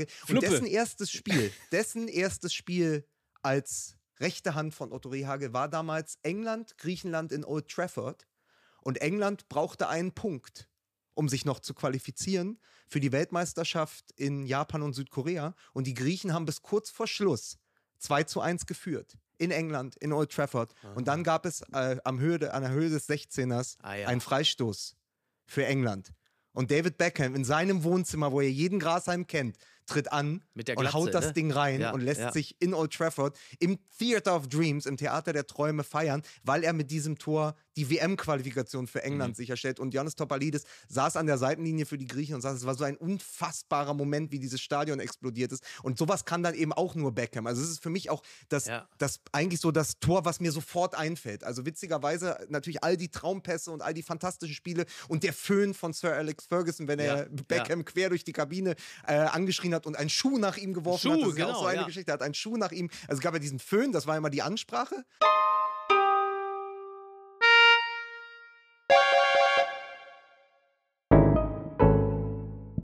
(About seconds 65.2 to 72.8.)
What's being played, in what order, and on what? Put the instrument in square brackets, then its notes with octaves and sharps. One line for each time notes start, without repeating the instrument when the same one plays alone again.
[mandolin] D#5 A5 C6
G4 D#6
[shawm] A#4
[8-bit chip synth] C#5 F5 G5
[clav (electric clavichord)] G#1 D3 C#4 D#4 E4
D#5
G#1 C#4 A4 B4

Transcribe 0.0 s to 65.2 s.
Und Fluppe. dessen erstes Spiel, dessen erstes Spiel als rechte Hand von Otto Rehage war damals England, Griechenland in Old Trafford. Und England brauchte einen Punkt, um sich noch zu qualifizieren für die Weltmeisterschaft in Japan und Südkorea. Und die Griechen haben bis kurz vor Schluss 2 zu 1 geführt. In England, in Old Trafford. Und dann gab es äh, am Höhe, an der Höhe des 16ers Ah, ja. einen Freistoß für England. Und David Beckham in seinem Wohnzimmer, wo er jeden Grasheim kennt, tritt an Mit der und Glatze, haut das ne? Ding rein Ja, und lässt ja. sich in Old Trafford im Theater of Dreams, im Theater der Träume feiern, weil er mit diesem Tor die WM-Qualifikation für England Mhm. sicherstellt. Und Janis Topalidis saß an der Seitenlinie für die Griechen und saß, es war so ein unfassbarer Moment, wie dieses Stadion explodiert ist. Und sowas kann dann eben auch nur Beckham. Also es ist für mich auch das, Ja. das eigentlich so das Tor, was mir sofort einfällt. Also witzigerweise natürlich all die Traumpässe und all die fantastischen Spiele und der Föhn von Sir Alex Ferguson, wenn er Beckham quer durch die Kabine äh, angeschrien hat und einen Schuh nach ihm geworfen Schuh, hat. Das ist ja auch genau, so eine ja. Geschichte. Er hat einen Schuh nach ihm. Also es gab ja diesen Föhn, das war immer die Ansprache.